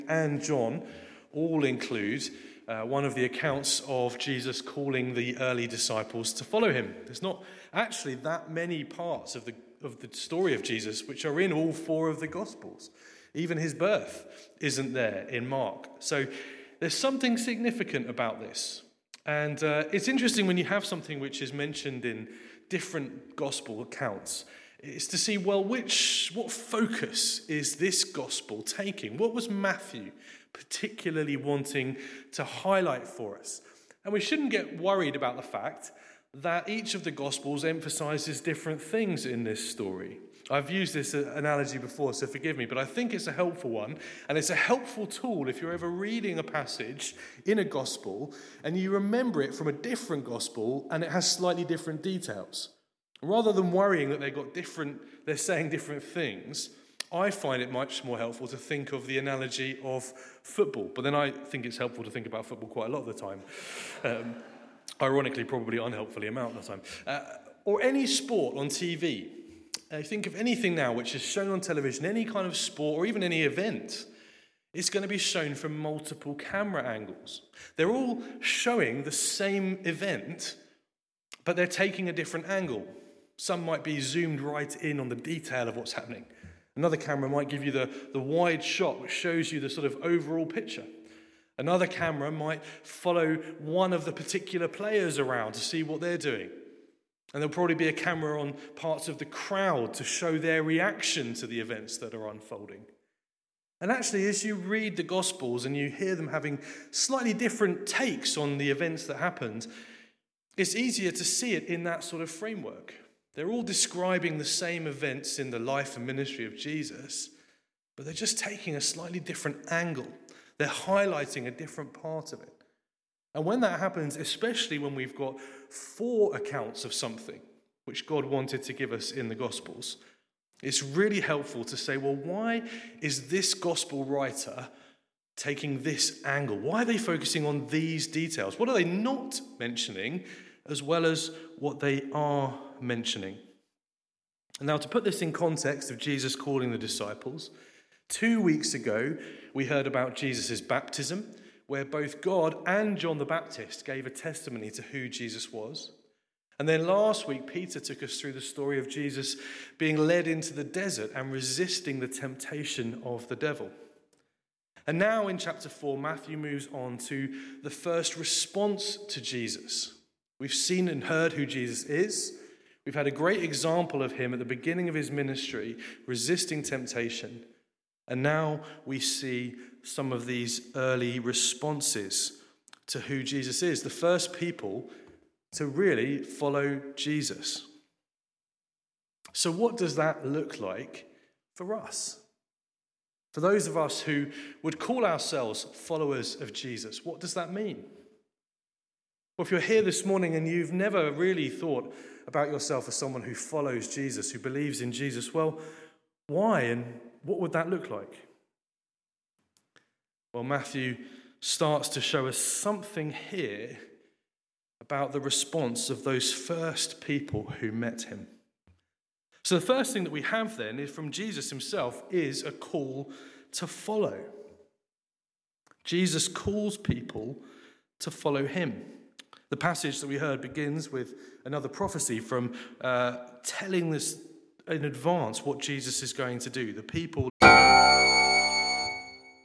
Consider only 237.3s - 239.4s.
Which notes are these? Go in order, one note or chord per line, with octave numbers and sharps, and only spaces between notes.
C2 C4 G4 F6 C#7 D7